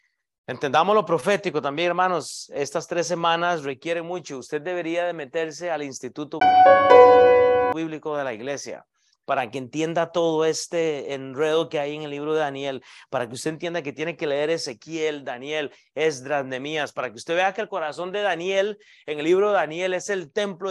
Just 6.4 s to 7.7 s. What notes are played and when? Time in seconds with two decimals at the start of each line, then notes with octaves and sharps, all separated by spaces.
6.41 F#5
6.66 C#5
6.90 B4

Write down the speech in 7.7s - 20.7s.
Bíblico de la Iglesia para que entienda todo este enredo que hay en el libro de Daniel, para que usted entienda que tiene que leer Ezequiel, Daniel, Esdras, Nemías, para que usted vea que el corazón de Daniel en el libro de Daniel es el templo